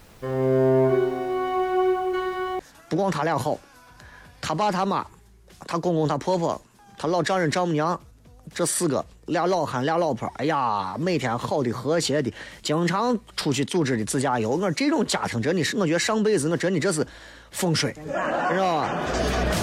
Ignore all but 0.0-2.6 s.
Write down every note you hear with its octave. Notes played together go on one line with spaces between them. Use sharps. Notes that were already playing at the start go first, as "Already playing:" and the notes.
C3
F#4
F#4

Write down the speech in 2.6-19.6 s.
不光他俩好，他爸他妈，他公公他婆婆，他老丈人丈母娘。这四个俩老汉俩老婆，哎呀，每天好的和谐的，经常出去组织的自驾游。我这种家庭真的是，我觉得上辈子我真的这是风水，知道吧？